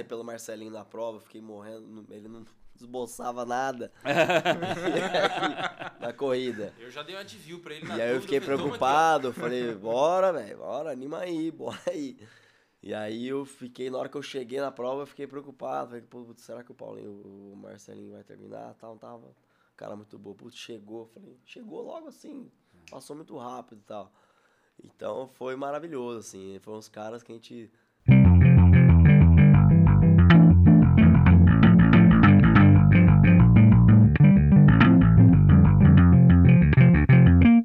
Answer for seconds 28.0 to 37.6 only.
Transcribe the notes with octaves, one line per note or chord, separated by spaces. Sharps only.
C3 G3
F2
C3 F3
F2
C3 F3
E2
D3 G3
E2
D3 G3
G1
G2 E3
G1
G2 E3
F2
E3 A3 D4
F2
E3 A3 D4
F1
F2 E3 A3
F1
F2 E3 A3
A1
A2 F3 A3
A1
A2 F3 A3
A1
G2 D3 G3
A1
G2 D3 G3
G1
G2 F3
G1
G2 F3
A#1
A2 G3
A#1
A2 G3
D2
D3 G3
D2
D3 G3
A1
A2 F3 C4
A1
A2 F3 C4
G1
F2 D3 G3
G1
F2 D3 G3
F2
C3 F3
F2
C3 F3
D2
C3 F3
D2
C3 F3
F2
E3
A#3